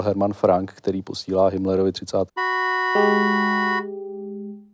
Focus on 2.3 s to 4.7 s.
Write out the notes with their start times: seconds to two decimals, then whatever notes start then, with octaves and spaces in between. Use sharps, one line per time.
2.37 F#4 B5
2.95 G#3 G4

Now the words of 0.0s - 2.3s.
Hermann Frank, který posílá Himmlerovi 30.